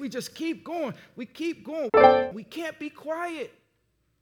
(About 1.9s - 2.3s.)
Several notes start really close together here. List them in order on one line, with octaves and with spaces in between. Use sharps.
A4 D5 C5 G5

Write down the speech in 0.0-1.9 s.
We just keep going. We keep going.